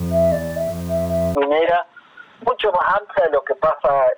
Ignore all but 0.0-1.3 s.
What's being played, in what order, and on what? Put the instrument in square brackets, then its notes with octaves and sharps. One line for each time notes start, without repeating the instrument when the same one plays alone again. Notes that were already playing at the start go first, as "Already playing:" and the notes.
Already playing: [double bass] F2
[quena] E5
[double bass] E2 [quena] D5
[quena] D5
E5
[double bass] F2
[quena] E5
E5